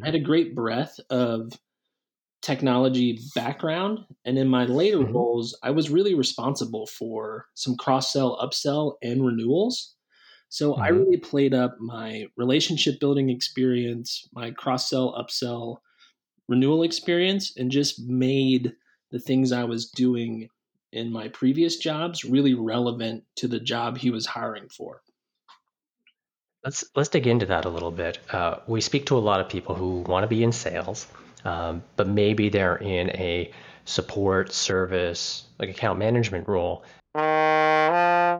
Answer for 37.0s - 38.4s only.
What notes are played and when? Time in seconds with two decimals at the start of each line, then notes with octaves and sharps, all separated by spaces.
37.15 D#3
37.91 F3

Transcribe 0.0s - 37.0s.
I had a great breadth of technology background and in my later mm-hmm. roles I was really responsible for some cross sell upsell and renewals. So mm-hmm. I really played up my relationship building experience, my cross sell upsell renewal experience and just made the things I was doing in my previous jobs really relevant to the job he was hiring for. let's let's dig into that a little bit. Uh, we speak to a lot of people who want to be in sales, um, but maybe they're in a support, service, like account management role.